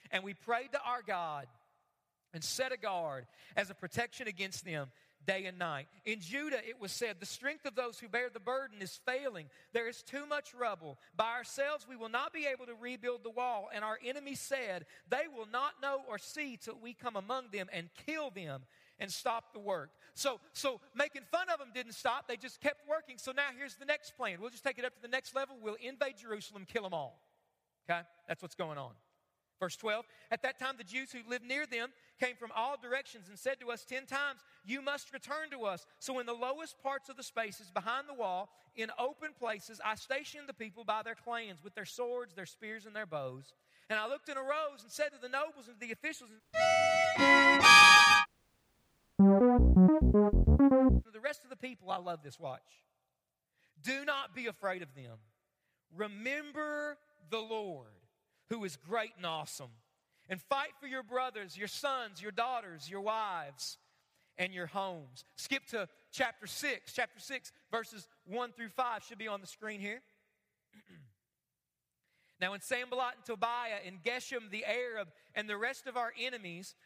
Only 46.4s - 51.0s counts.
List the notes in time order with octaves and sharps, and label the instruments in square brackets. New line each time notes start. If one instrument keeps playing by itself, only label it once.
[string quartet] E5 F#5
C#4 F4 B5
G#5 A#5 D6 D#6 G6 G#6
[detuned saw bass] G3
B3
B1
F#3
D#4
B1
G#3
F1
D2
C#4
C4
B1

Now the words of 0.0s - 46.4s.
And we prayed to our God and set a guard as a protection against them day and night. In Judah, it was said, The strength of those who bear the burden is failing. There is too much rubble. By ourselves, we will not be able to rebuild the wall. And our enemies said, They will not know or see till we come among them and kill them and stop the work. So, so making fun of them didn't stop. They just kept working. So now here's the next plan. We'll just take it up to the next level. We'll invade Jerusalem, kill them all. Okay? That's what's going on. Verse 12, at that time the Jews who lived near them came from all directions and said to us ten times, You must return to us. So in the lowest parts of the spaces behind the wall, in open places, I stationed the people by their clans with their swords, their spears, and their bows. And I looked and arose and said to the nobles and to the officials and